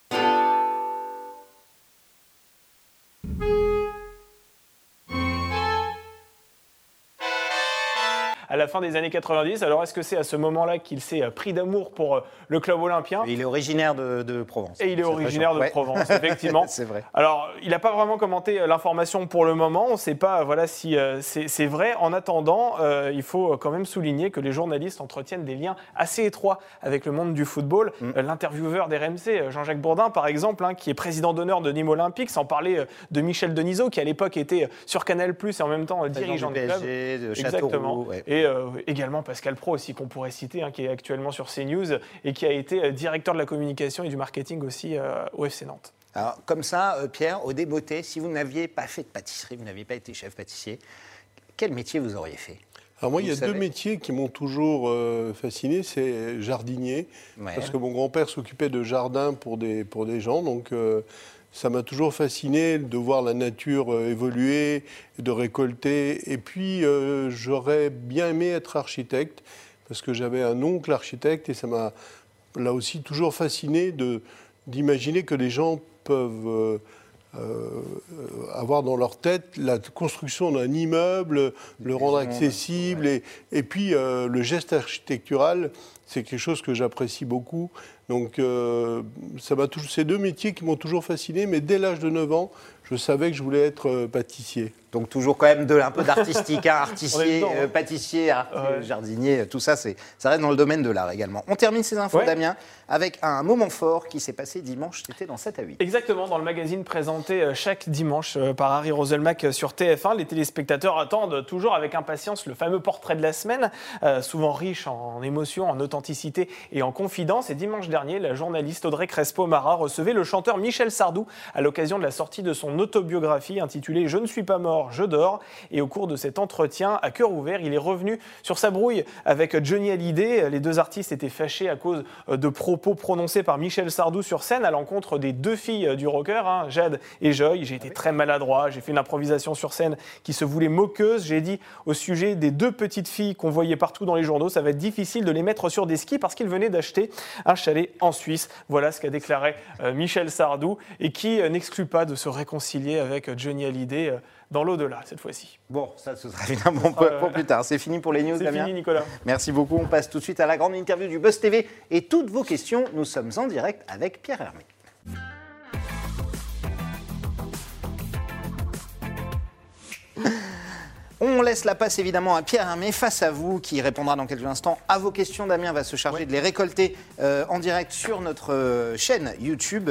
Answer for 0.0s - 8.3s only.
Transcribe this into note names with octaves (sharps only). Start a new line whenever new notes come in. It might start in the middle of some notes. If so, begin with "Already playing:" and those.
B3 D4 F4 G4 A4
D2 C3
E1 E3 G#4
F2 C4 C#6
A4 G#5
E4 B4 C5 F#5 A5
C5 D5 D#5 A5 C#6
A#3 B4 E5 A5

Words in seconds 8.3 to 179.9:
à la fin des années 90. Alors est-ce que c'est à ce moment-là qu'il s'est pris d'amour pour le club olympien Il est originaire de, Provence. Et il est originaire de Provence, effectivement. c'est vrai. Alors, il n'a pas vraiment commenté euh, l'information pour le moment. On ne sait pas voilà, si euh, c'est vrai. En attendant, euh, il faut quand même souligner que les journalistes entretiennent des liens assez étroits avec le monde du football. Mm. L'intervieweur d'RMC, Jean-Jacques Bourdin, par exemple, hein, qui est président d'honneur de Nîmes Olympique, sans parler de Michel Denisot, qui à l'époque était sur Canal Plus et en même temps dirigeant du club. De Exactement. Et également Pascal Pro aussi, qu'on pourrait citer, hein, qui est actuellement sur CNews et qui a été directeur de la communication et du marketing aussi euh, au FC Nantes. Alors, comme ça, euh, Pierre, au débeauté, si vous n'aviez pas fait de pâtisserie, vous n'aviez pas été chef pâtissier, quel métier vous auriez fait? Alors moi, il y a deux métiers qui m'ont toujours euh, fasciné, c'est jardinier, parce que mon grand-père s'occupait de jardin pour des, pour des gens, donc ça m'a toujours fasciné de voir la nature évoluer, de récolter, et puis j'aurais bien aimé être architecte, parce que j'avais un oncle architecte, et ça m'a là aussi toujours fasciné d'imaginer que les gens peuvent euh, euh, avoir dans leur tête la construction d'un immeuble, le rendre accessible, et, et, puis euh, le geste architectural, c'est quelque chose que j'apprécie beaucoup. Donc ça m'a ces deux métiers qui m'ont toujours fasciné, mais dès l'âge de 9 ans, je savais que je voulais être pâtissier. Donc toujours quand même de, un peu d'artistique, hein, artistier, euh, hein. pâtissier, jardinier, tout ça, c'est, ça reste dans le domaine de l'art également. On termine ces infos, Damien, avec un moment fort qui s'est passé dimanche, c'était dans 7 à 8. Exactement, dans le magazine présenté euh, chaque dimanche euh, par Harry Roselmack sur TF1, les téléspectateurs attendent toujours avec impatience le fameux portrait de la semaine, souvent riche en émotions, en authenticité et en confidence. Et dimanche dernier, la journaliste Audrey Crespo-Mara recevait le chanteur Michel Sardou à l'occasion de la sortie de son autobiographie intitulée Je ne suis pas mort, je dors. Et au cours de cet entretien, à cœur ouvert, il est revenu sur sa brouille avec Johnny Hallyday. Les deux artistes étaient fâchés à cause de propos prononcés par Michel Sardou sur scène à l'encontre des deux filles du rocker, hein, Jade et Joy. J'ai été très maladroit, j'ai fait une improvisation sur scène qui se voulait moqueuse. J'ai dit au sujet des deux petites filles qu'on voyait partout dans les journaux, ça va être difficile de les mettre sur des skis parce qu'ils venaient d'acheter un chalet en Suisse. Voilà ce qu'a déclaré euh, Michel Sardou et qui euh, n'exclut pas de se réconcilier avec euh, Johnny Hallyday dans l'au-delà cette fois-ci. Bon, ça ce sera évidemment pour, plus tard. C'est fini pour les news, Damien. C'est fini, Nicolas. Merci beaucoup. On passe tout de suite à la grande interview du Buzz TV et toutes vos questions. Nous sommes en direct avec Pierre Hermé. On laisse la passe évidemment à Pierre Hermé face à vous qui répondra dans quelques instants à vos questions. Damien va se charger de les récolter euh, en direct sur notre euh, chaîne YouTube,